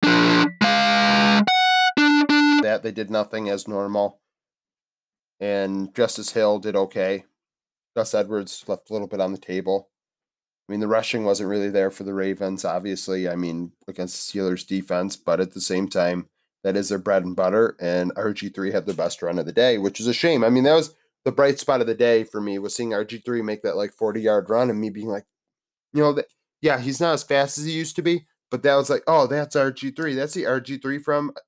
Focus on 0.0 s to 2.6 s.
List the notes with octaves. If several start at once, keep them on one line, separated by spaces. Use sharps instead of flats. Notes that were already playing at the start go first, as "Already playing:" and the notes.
F3 D4
G#3 F5
F#5
D4
D4